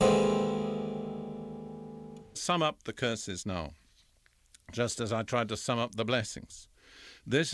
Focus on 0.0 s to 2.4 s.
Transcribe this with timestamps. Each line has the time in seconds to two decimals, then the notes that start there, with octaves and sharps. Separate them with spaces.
0.01 D#2 D3 E3 G#3 C4 C5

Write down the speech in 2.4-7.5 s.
sum up the curses now, just as I tried to sum up the blessings. This